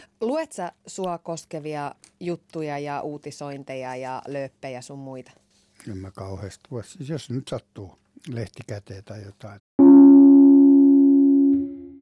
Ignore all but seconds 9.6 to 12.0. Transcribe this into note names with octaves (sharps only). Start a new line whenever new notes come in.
C#4 F4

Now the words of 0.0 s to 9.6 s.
Luet sä sua koskevia juttuja ja uutisointeja ja lööppejä sun muita? En mä kauheasti Siis jos nyt sattuu lehtikäteen tai jotain.